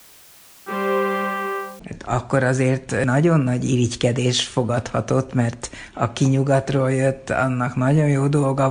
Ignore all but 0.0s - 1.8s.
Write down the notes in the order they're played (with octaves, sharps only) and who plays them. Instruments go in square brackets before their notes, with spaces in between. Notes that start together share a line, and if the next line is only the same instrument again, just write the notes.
[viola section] G3 C5 [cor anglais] G4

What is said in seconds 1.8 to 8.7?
Hát akkor azért nagyon nagy irigykedés fogadhatott, mert aki nyugatról jött, annak nagyon jó dolga